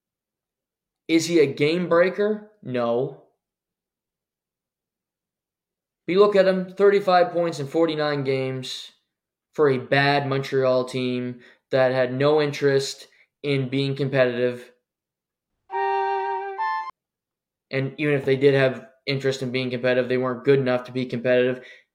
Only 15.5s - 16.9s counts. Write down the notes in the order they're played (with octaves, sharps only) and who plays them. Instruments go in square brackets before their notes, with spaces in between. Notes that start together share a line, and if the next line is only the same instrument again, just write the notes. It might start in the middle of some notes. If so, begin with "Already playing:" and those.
[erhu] G4 [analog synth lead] A#5
[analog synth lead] A5 [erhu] C6